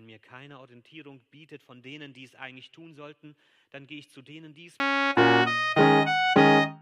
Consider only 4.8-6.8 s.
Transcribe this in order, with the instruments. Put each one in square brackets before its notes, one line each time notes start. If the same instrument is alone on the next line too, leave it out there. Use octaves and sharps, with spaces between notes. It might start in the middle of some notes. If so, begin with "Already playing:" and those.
Already playing: [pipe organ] C#4
[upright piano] A#2 A#3 C#4 [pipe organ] F#4
[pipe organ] D#5
[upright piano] D#3 G#3 C#4 [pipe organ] D#5
[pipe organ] F#5
[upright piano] D#3 G#3 C#4 [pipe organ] D#5